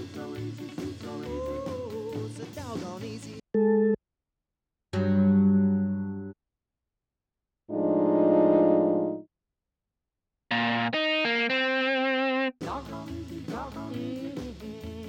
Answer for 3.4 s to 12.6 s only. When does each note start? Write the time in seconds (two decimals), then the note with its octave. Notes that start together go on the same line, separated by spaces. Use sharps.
3.54 G#3 A4
4.93 G2 F#3
7.70 A2 F3 G#3 D4 D#4 F4
10.51 A#2
10.94 D#4
11.25 A#3
11.50 C4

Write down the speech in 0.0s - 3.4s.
So easy, so easy. Oh, so doggone easy.